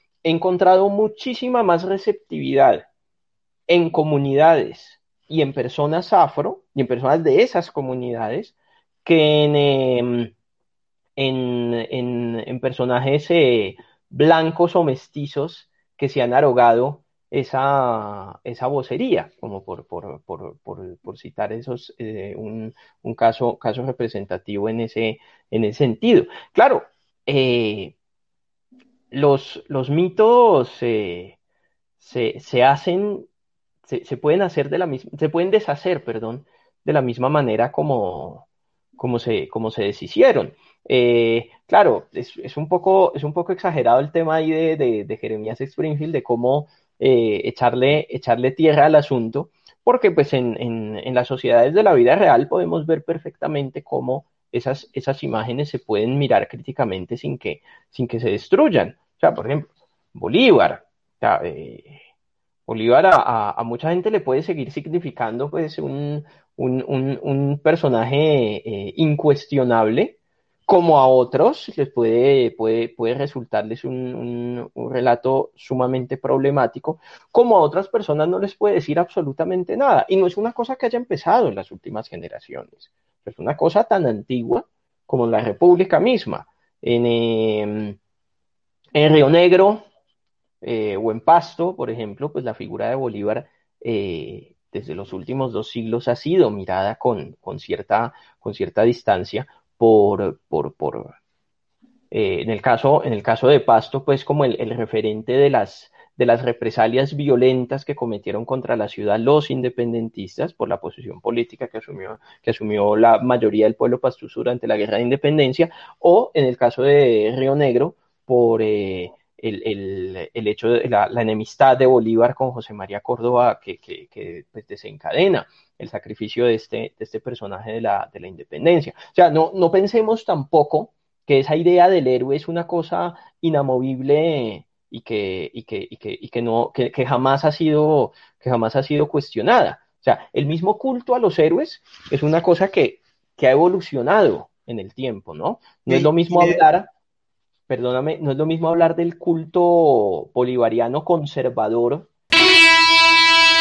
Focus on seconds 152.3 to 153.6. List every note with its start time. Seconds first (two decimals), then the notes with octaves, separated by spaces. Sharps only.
152.33 E4
152.40 F#4
152.48 E4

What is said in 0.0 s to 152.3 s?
he encontrado muchísima más receptividad en comunidades y en personas afro y en personas de esas comunidades que en, em, en, en, personajes eh, blancos o mestizos que se han arrogado esa, esa vocería, como por, por, por, por citar esos, eh, un, un, caso, caso representativo en ese, en ese sentido. Claro, eh, los, los mitos se, se, hacen, se, pueden hacer de la misma, se pueden deshacer, perdón, de la misma manera como, como se, como se deshicieron. Eh, claro, es, es, un poco, es un poco exagerado el tema ahí de, de, Jeremías Springfield, de cómo eh, echarle, echarle tierra al asunto, porque pues en, en, las sociedades de la vida real podemos ver perfectamente cómo esas, esas imágenes se pueden mirar críticamente sin que, sin que se destruyan. O sea, por ejemplo, Bolívar. Eh, Bolívar a, mucha gente le puede seguir significando pues un, un, un, personaje eh, incuestionable, como a otros les puede, puede, puede resultarles un, relato sumamente problemático, como a otras personas no les puede decir absolutamente nada. Y no es una cosa que haya empezado en las últimas generaciones, es una cosa tan antigua como la República misma. En, eh, en Río Negro eh, o en Pasto, por ejemplo, pues la figura de Bolívar eh, desde los últimos dos siglos ha sido mirada con, con, cierta, con cierta distancia por, por, por eh, en, el caso, en el caso de Pasto, pues como el, el, referente de las, de las represalias violentas que cometieron contra la ciudad los independentistas por la posición política que asumió, que asumió la mayoría del pueblo pastuso durante la guerra de independencia, o en el caso de Río Negro, por el, el, el, hecho de la, la, enemistad de Bolívar con José María Córdoba que, que, que pues, desencadena el sacrificio de este, de este personaje de la, de la independencia. O sea, no, no pensemos tampoco que esa idea del héroe es una cosa inamovible y que, y que, y que, y que, no, que, que, jamás ha sido, que jamás ha sido cuestionada. O sea, el mismo culto a los héroes es una cosa que, que ha evolucionado en el tiempo, ¿no? No es lo mismo hablar perdóname, no es lo mismo hablar del culto bolivariano conservador